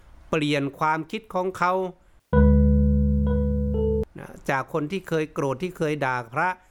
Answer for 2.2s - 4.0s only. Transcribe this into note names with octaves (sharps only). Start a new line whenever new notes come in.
D2 D3 G#3 B4
B4
A4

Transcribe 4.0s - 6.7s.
จากคนที่เคยโกรธที่เคยด่าพระ